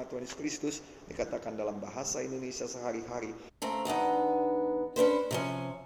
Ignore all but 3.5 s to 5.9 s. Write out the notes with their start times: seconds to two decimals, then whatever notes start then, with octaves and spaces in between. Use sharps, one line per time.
3.62 C#3 A3 C4 A#5
3.85 E2 B3 D4 D#4
4.96 C#4 D4 B4 C5
5.31 C3 F3 C#4